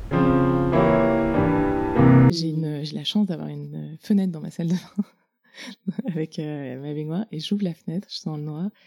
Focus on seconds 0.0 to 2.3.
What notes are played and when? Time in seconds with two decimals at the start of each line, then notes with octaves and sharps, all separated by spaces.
0.11 C#3 F3 C4
0.72 E3 A#3 E4 G4 C#5
1.34 G2 E3 G3
1.95 C2 C3 E3 A#3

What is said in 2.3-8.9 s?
J'ai une, j'ai la chance d'avoir une fenêtre dans ma salle de bain avec euh, ma baignoire et j'ouvre la fenêtre, je sens le noir,